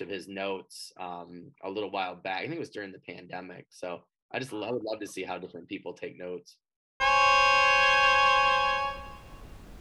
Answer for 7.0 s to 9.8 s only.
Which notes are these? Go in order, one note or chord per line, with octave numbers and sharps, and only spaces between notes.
C5 C#5 G#5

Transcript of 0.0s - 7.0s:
of his notes um, a little while back. I think it was during the pandemic. So I just love, would love to see how different people take notes.